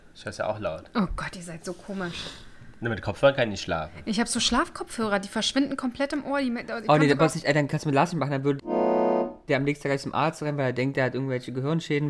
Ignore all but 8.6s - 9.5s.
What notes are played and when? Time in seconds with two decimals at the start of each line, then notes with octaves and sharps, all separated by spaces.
8.65 F#3 A3 B3 D#4 F4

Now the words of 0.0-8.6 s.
Ich höre es ja auch laut. Oh Gott, ihr seid so komisch. Nur mit Kopfhörern kann ich nicht schlafen. Ich habe so Schlafkopfhörer, die verschwinden komplett im Ohr. Die, die Oh nee, was nicht, dann kannst du mit Lars nicht machen, dann würde